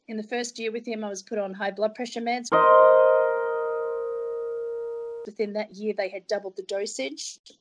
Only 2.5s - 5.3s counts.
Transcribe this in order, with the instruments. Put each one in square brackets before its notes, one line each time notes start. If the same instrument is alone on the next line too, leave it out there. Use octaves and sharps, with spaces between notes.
[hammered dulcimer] A#4 C5 D#5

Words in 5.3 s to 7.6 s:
Within that year, they had doubled the dosage.